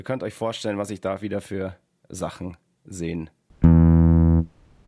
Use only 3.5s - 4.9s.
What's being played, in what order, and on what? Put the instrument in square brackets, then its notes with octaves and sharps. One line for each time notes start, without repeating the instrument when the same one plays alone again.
[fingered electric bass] E2